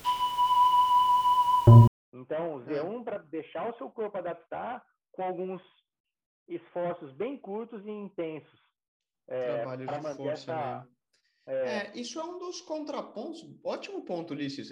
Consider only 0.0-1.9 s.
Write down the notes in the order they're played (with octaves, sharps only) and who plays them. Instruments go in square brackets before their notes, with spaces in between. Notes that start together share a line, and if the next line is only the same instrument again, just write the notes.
[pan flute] B5
[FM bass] A#2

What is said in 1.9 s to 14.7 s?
Então, o Z1 para deixar o seu corpo adaptar com alguns esforços bem curtos e intensos. É, Trabalho de força, essa, né? É... é... isso é um dos contrapontos. Ótimo ponto, Ulisses.